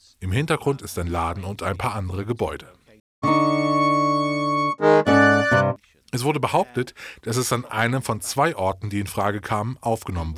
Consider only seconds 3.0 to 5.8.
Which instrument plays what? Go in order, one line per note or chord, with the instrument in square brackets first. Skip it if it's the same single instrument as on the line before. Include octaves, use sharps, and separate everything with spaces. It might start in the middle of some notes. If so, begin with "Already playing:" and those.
[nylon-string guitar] D3 D#4 [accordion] C#6
[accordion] D#3 G#3
[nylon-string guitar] G#2 C#4 A4 [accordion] D5 F#6
[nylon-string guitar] G2 C3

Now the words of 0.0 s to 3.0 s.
Im Hintergrund ist ein Laden und ein paar andere Gebäude.